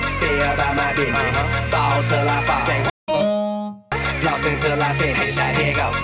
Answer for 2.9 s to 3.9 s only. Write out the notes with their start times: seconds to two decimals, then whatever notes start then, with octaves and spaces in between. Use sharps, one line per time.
3.08 D#4
3.14 D3
3.19 G#3